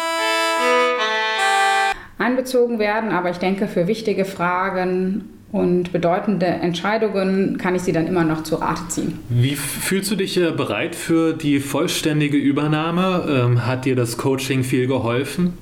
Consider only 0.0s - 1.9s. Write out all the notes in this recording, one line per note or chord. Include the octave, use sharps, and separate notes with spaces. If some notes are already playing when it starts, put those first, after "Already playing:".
Already playing: E4
A4
B3
A3
G4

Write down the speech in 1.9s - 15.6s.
einbezogen werden, aber ich denke, für wichtige Fragen und bedeutende Entscheidungen kann ich sie dann immer noch zu Rate ziehen. Wie fühlst du dich äh, bereit für die vollständige Übernahme? Ähm, hat dir das Coaching viel geholfen?